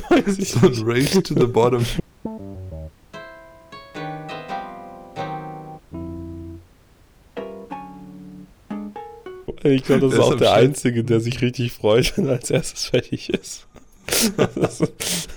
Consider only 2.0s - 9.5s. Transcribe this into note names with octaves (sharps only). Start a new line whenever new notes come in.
A3
G2
F#2
D#2
E4 C5
C#5
D#3 D4 G4 B4 C#5
B3 C4 C5 D#5 E5
F3 G3 B3 C4 G4 F5
D#3 F#3 B3 C4 D#4 G4
G1 F2 E4
G3 C#4 F4 A#4 B4 E5
D3 F#3 C#4 C#5 G#5 A5
G#3 D4 A4
A4 A#4 G#5
F#4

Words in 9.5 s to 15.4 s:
Ich glaube, das ist auch der. Einzige, der sich richtig freut, wenn er als erstes fertig ist. Das ist-